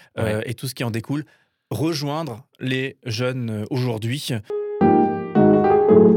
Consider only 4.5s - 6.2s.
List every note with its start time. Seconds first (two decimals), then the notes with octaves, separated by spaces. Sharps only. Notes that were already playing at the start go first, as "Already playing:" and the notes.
Already playing: G#4
4.81 G#2 F3 A#3 G4
5.35 G#2 D#3 G#3 F#4
5.53 F#4
5.64 G4
5.70 G#4
5.88 A2 F#3 A3 G#4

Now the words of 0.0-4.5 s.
et tout ce qui en découle, rejoindre les jeunes aujourd'hui,